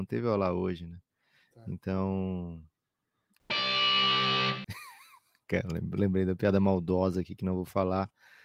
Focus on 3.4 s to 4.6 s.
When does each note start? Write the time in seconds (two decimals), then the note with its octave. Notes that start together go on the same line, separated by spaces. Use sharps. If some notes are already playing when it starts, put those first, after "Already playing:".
3.51 C2 D5